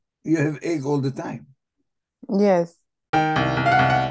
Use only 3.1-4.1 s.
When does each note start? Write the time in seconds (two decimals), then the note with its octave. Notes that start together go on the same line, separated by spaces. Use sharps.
3.13 D#3 G5
3.36 C2
3.57 C2
3.66 F5
3.72 F#5
3.79 C2
3.90 F#5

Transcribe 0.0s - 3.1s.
You have egg all the time. Yes.